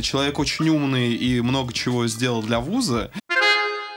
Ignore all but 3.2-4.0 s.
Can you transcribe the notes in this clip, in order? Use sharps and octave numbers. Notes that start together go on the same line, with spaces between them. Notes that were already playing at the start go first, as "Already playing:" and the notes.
F4
C5
G#4